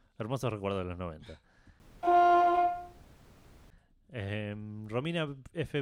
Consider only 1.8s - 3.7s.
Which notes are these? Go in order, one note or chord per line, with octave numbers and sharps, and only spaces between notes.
F4